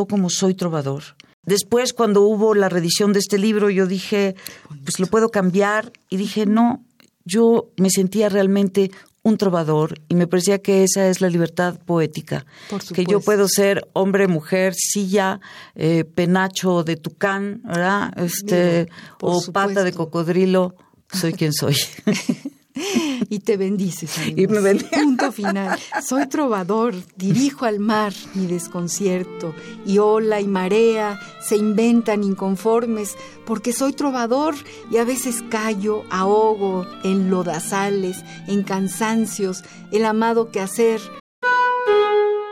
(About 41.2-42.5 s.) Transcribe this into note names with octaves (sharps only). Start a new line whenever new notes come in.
B4
G#4